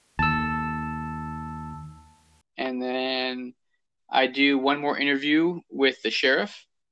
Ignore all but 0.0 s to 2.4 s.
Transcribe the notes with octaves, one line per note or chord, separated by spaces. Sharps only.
D#2 A5 E6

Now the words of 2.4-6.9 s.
and then I do one more interview with the sheriff